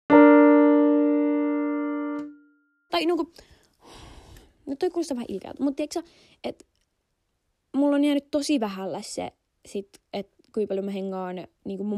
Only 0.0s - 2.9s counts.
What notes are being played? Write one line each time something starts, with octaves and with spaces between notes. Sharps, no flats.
D4 A#4